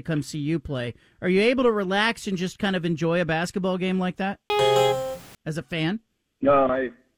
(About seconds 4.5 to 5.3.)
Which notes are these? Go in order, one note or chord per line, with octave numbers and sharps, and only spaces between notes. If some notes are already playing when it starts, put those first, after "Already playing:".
Already playing: G#4
C3
C4